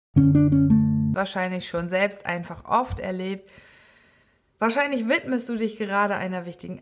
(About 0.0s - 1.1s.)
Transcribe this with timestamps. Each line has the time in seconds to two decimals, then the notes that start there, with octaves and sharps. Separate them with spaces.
0.16 F#2 D3 C#4
0.35 D4
0.52 C#4
0.70 A3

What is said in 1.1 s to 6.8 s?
wahrscheinlich schon selbst einfach oft erlebt. Wahrscheinlich widmest du dich gerade einer wichtigen